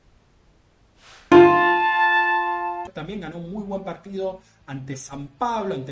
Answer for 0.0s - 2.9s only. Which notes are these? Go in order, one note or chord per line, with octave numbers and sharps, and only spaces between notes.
F4 A5